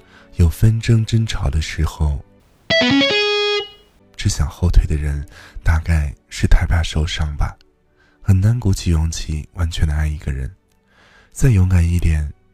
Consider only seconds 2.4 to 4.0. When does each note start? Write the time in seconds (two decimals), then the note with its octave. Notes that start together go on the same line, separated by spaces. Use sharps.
2.71 E5
2.81 B3
2.91 C#4
3.01 C#5
3.11 G#4